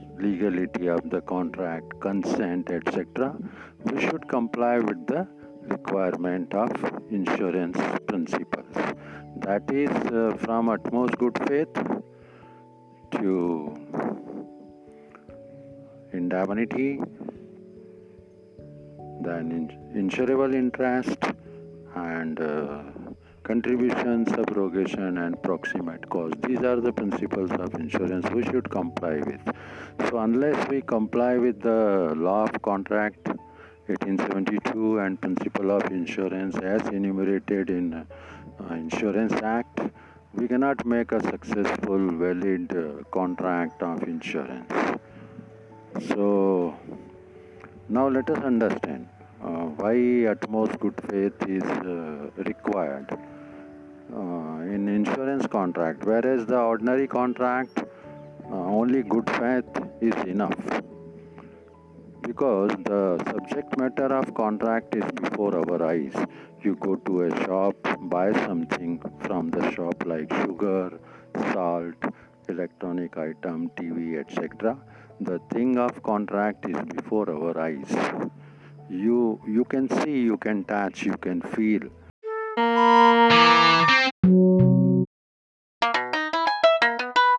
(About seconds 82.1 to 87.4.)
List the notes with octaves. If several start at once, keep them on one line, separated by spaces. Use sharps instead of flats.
A4
A#3 A#5
B5
E3 D6
C4
F#3
C3
A#3
B2
D#4
E4
G#5
E5
A#3
B3
B4